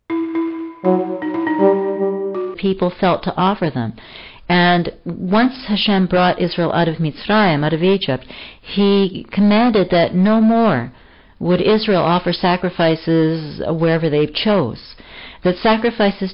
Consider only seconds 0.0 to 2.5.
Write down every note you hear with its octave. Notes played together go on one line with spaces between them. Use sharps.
E4
E4
F#3 E4
D#4
E4
D#4
G3 D#4
G3
F#4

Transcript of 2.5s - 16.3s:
people felt to offer them. And once Hashem brought Israel out of Mitzrayim, out of Egypt, he commanded that no more would Israel offer sacrifices wherever they chose. That sacrifices